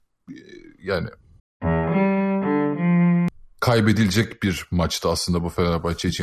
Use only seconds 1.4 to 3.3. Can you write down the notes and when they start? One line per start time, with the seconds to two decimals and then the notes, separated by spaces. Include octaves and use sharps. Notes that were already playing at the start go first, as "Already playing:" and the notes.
1.62 E2
1.91 G3
2.42 D3
2.77 F3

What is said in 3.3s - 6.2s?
kaybedilecek bir maçtı aslında bu Fenerbahçe için.